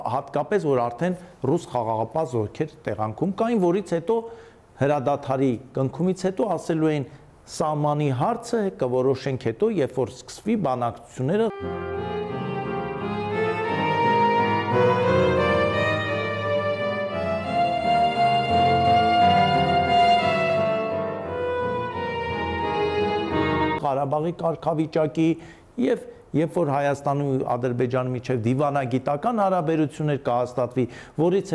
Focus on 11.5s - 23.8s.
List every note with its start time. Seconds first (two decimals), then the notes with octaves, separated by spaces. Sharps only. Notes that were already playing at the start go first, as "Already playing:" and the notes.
Already playing: G4
11.60 F2 C3 F3
11.95 A#2 F3 A3 G#4
12.29 C3 D#3 F#3 A3 C4 G4
12.64 D2 C#3 F3
12.98 G#2 F3 G#3 G#4
13.32 A2 F3 A3 A4
13.66 G2 D#3 G3 C4 A#4
14.01 B2 G#3 C4
14.36 G#2 E3 G#3 B3
14.70 B2 F#3 A#3 B4
15.05 F2 C3 D#3 F#3 C5
15.39 G#2 E3 G3 A#3 D5
15.73 G#2 D#3 G3 D#5
16.07 G#2 F3 A3 D5
16.43 G2 D3 G3
16.77 B2 G#3 B3
17.11 F#2 D3 F3 G#3 E5
17.45 D2 C3 E3 A3 C4 F5
17.79 D#2 D#3 G3 A#3 F5
18.14 C3 D#3 G#3 F5
18.48 F2 C3 E3 A3 C4 F5
18.83 A2 E3 A3 C4 F5
19.17 F#2 D3 G3 B3
19.52 E2 C3 F3
19.87 B2 G#3 B3 F5
20.20 G2 D3 F#3 B3 E5
20.56 G2 D3 F3 A3
20.90 G2 D#3 G3 C4
21.24 F2 C#3 F3 B4
21.59 A#2 F3 A3 C4
21.93 F2 D3 G3 C4 A#4
22.27 E2 B2 G#3
22.61 E2 C3 D#3 G#4
22.96 G2 E3 G#3
23.30 E2 C3 D#3 F#3 D#4